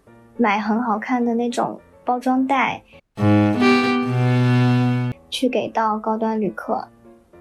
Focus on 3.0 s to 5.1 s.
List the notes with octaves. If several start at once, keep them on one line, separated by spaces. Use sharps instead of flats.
G#2
B3 G4
B2 B3